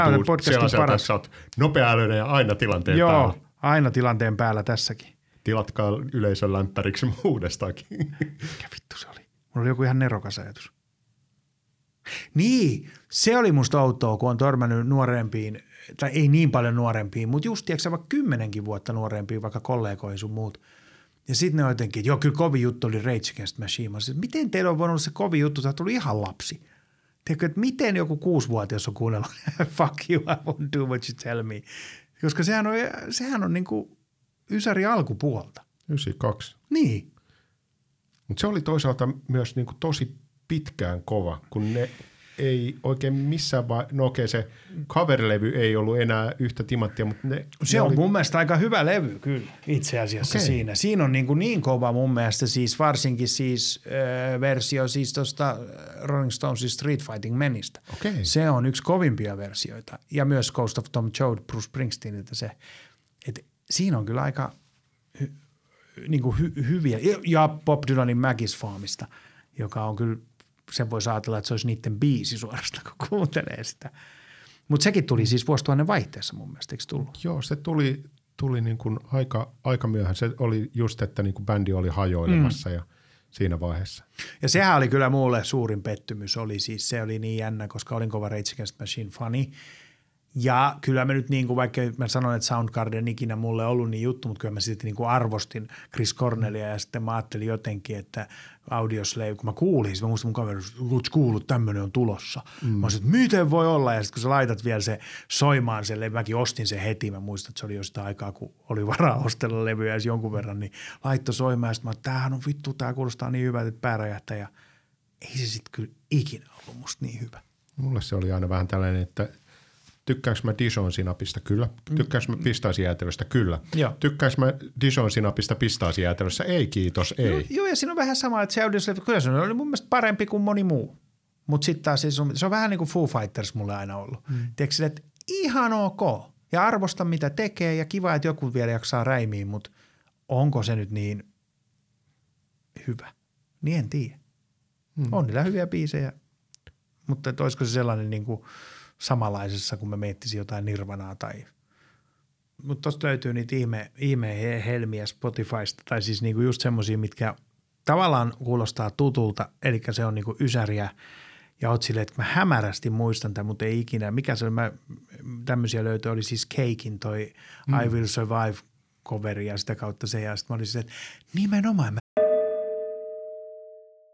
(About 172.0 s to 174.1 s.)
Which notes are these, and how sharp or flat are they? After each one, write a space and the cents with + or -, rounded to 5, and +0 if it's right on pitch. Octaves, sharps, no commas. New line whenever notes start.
A4 +0 D#5 +0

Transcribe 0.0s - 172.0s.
on podcastin paras. että Sä oot nopea älyinen ja aina tilanteen Joo, päällä. aina tilanteen päällä tässäkin. Tilatkaa yleisön lämpäriksi uudestaankin. Mikä vittu se oli? Mulla oli joku ihan nerokas ajatus. Niin, se oli musta outoa, kun on törmännyt nuorempiin, tai ei niin paljon nuorempiin, mutta just tiedätkö vaikka kymmenenkin vuotta nuorempiin, vaikka kollegoihin sun muut. Ja sitten ne on jotenkin, että joo, kyllä kovin juttu oli Rage Against Machine. Että miten teillä on voinut olla se kovin juttu, sä oot ollut ihan lapsi. Tiedätkö, että miten joku kuusivuotias on kuunnellut fuck you, I won't do what you tell me. Koska sehän on, sehän on niin kuin Ysäri alkupuolta. 92. Niin. Mutta se oli toisaalta myös niinku tosi pitkään kova, kun ne ei oikein missään vaiheessa, no okei se cover-levy ei ollut enää yhtä timanttia, mutta ne, Se ne on oli, mun mielestä aika hyvä levy kyllä itse asiassa Okei. siinä. Siinä on niin, kuin niin kova mun mielestä siis varsinkin siis äh, versio siis tuosta Rolling Stonesin Street Fighting Menistä. Okei. Se on yksi kovimpia versioita. Ja myös Ghost of Tom Joad, Bruce Springsteeniltä se. Et siinä on kyllä aika hy, niin kuin hy, hyviä. Ja Bob Dylanin Magis Farmista, joka on kyllä, sen voi ajatella, että se olisi niiden biisi suorastaan, kun kuuntelee sitä. Mutta sekin tuli siis vuosituhannen vaihteessa mun mielestä, eikö tullut? joo, se tuli, tuli niin kuin aika, aika myöhään. Se oli just, että niin kuin bändi oli hajoilemassa mm. ja siinä vaiheessa. Ja sehän oli kyllä mulle suurin pettymys, oli siis se oli niin jännä, koska olin kova Rage Against Machine fani. Ja kyllä mä nyt niin kuin, vaikka mä sanon, että Soundgarden ikinä mulle ollut niin juttu, mutta kyllä mä sitten niin kuin arvostin Chris Cornelia ja sitten mä ajattelin jotenkin, että Audioslave, kun mä kuulin, mä muistan mun kaveri, että kuullut, tämmöinen on tulossa. Mm. Mä olisin, että miten voi olla? Ja sitten kun sä laitat vielä se soimaan sen levy, mäkin ostin sen heti, mä muistan, että se oli jo sitä aikaa, kun oli varaa ostella levyjä edes jonkun verran, niin laitto soimaan ja sitten mä että tämähän on vittu, tämä kuulostaa niin hyvältä, että pää räjähtää ja ei se sitten kyllä ikinä ollut musta niin hyvä. Mulle se oli aina vähän tällainen, että tykkäänkö mä Dijon sinapista? Kyllä. Tykkäänkö mä pistaasijäätelöstä? Kyllä. Joo. Tykkäänkö mä Dijon sinapista pistaasijäätelössä? Ei kiitos, ei. Joo, joo, ja siinä on vähän sama, että se oli, kyllä se oli mun mielestä parempi kuin moni muu. Mutta sitten taas se on, se on vähän niin kuin Foo Fighters mulle aina ollut. Mm. Tiedätkö, että ihan ok. Ja arvosta mitä tekee ja kiva, että joku vielä jaksaa räimiin, mutta onko se nyt niin hyvä? Niin en tiedä. Mm. On niillä hyviä biisejä, mutta olisiko se sellainen niin kuin samanlaisessa, kun mä miettisin jotain Nirvanaa tai mutta tuosta löytyy niitä ihme, ihme helmiä Spotifysta, tai siis niinku just semmoisia, mitkä tavallaan kuulostaa tutulta, eli se on niinku ysäriä, ja oot silleen, että mä hämärästi muistan tämän, mutta ei ikinä. Mikä se oli, mä, tämmöisiä löytyi, oli siis Keikin toi mm. I Will Survive coveri ja sitä kautta se. Ja sitten mä olisin, että nimenomaan en mä